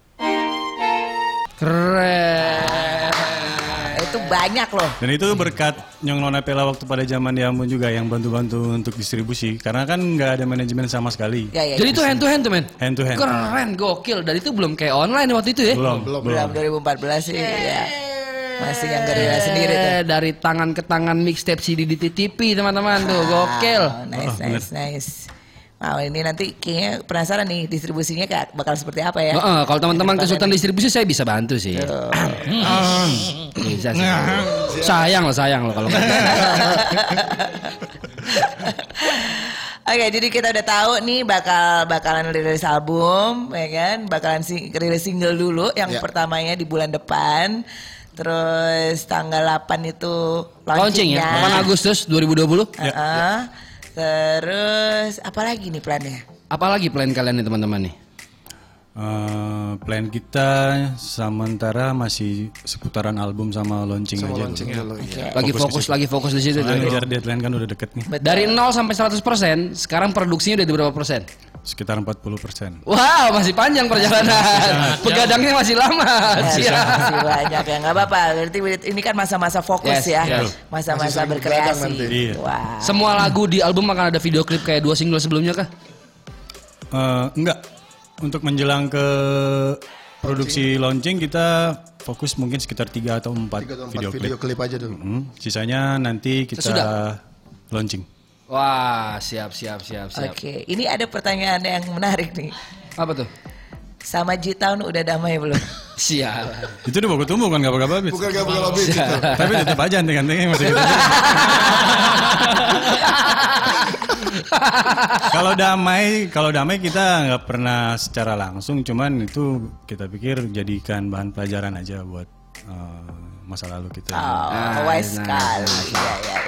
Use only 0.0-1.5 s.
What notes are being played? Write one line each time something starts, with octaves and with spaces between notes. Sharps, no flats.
A#3 D#4 G4 C6
C6
A#3 F4 A4 A#5
A#5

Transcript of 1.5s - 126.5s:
Keren. Eh, itu banyak loh. Dan itu berkat Nyong Nona Pela waktu pada zaman di Ambon juga yang bantu-bantu untuk distribusi karena kan nggak ada manajemen sama sekali. Ya, ya, Jadi itu hand to hand tuh men? Hand to hand. Keren, gokil. Dan itu belum kayak online waktu itu ya? Belum, Belum, belum. belum 2014 sih ya. Masih yang gerila sendiri tuh. Eh, Dari tangan ke tangan mixtape CD di TTP teman-teman tuh, gokil. Wow, nice, Oh, nice, nice. Wow, ini nanti kayaknya penasaran nih distribusinya kayak bakal seperti apa ya? Heeh, kalau teman-teman kesulitan distribusi saya bisa bantu sih. bisa sih. Sayang loh, sayang loh kalau. Oke, jadi kita udah tahu nih bakal bakalan rilis album, ya kan? Bakalan sing, rilis single dulu yang Ya. pertamanya di bulan depan. Terus tanggal 8 itu Launching ya, launchingnya. 8 Agustus 2020. Heeh. Terus apa lagi nih plannya? Apalagi plan kalian nih teman-teman nih? Eh, plan kita sementara masih seputaran album sama launching Sama aja. launching dulu. dulu. Iya. Lagi fokus, lagi fokus di situ. Nah, deadline kan udah deket nih. Betul. Dari 0 sampai 100 persen, sekarang produksinya udah di berapa persen? Sekitar 40 persen. Wow, masih panjang perjalanan. Begadangnya masih lama. Masih, Siap. masih banyak ya nggak apa-apa. Berarti ini kan masa-masa fokus Yes, ya, yes. masa-masa Masih berkreasi. Iya. Wah. Semua lagu di album akan ada video klip kayak dua single sebelumnya kah? Eh, enggak. Untuk menjelang ke produksi launching kita fokus mungkin sekitar 3 atau 4 Tiga atau empat video, video, klip. klip aja dulu. Hmm, sisanya nanti kita Sesudah. launching. Wah, siap, siap, siap, siap. Oke, ini ada pertanyaan yang menarik nih. Apa tuh? Sama G-Town udah damai belum? Siap. Itu udah baku tumbuh kan gak habis. Bukan gak bakal habis gitu. Tapi tetap aja anting-antingnya masih gitu. kalau damai, kalau damai kita nggak pernah secara langsung, cuman itu kita pikir jadikan bahan pelajaran aja buat eh, masa lalu kita. Oh, wise nice, sekali. Ya, ya, ya.